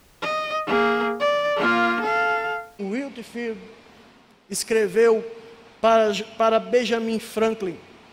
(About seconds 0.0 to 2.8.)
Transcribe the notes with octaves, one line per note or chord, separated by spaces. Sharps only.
D#5
A#3 G#4
D5
A#3 F4
A4 F5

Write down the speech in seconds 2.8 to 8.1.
Wiltfield escreveu para, para Benjamin Franklin,